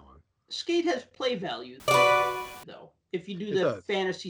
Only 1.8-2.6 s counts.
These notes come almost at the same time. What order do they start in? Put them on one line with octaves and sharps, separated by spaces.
D5 F#4 B4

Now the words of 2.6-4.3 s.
though if you do It the does. fantasy